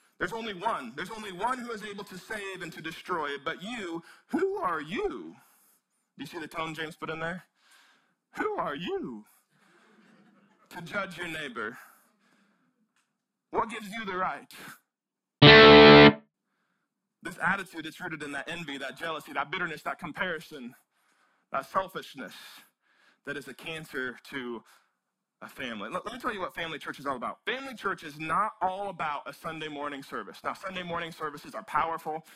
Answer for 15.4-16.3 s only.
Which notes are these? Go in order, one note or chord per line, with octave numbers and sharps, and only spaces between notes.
D3 A3